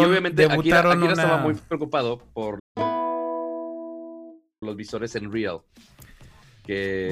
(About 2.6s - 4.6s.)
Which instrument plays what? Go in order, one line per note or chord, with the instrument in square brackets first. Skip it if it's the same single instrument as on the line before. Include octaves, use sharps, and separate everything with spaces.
[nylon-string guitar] B3 E4 B4